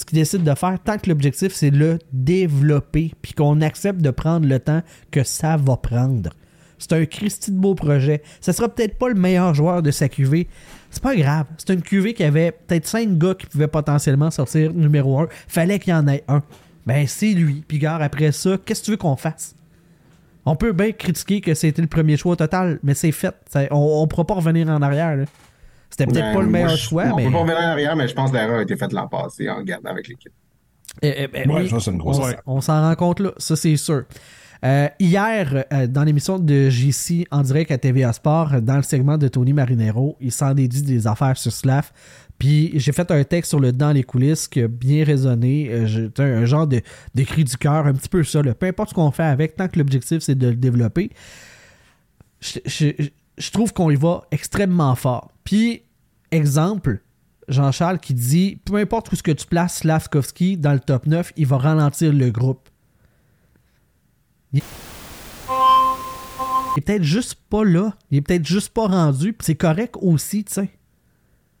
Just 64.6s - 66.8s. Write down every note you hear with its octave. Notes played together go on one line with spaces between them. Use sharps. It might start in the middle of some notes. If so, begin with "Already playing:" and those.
C4
C4
C4